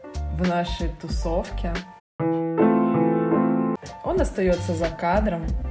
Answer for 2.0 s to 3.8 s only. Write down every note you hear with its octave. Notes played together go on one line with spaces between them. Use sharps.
E3
A3 C4 F4 A4
E3
A3 C4 F4 A4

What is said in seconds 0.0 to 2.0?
в нашей тусовке.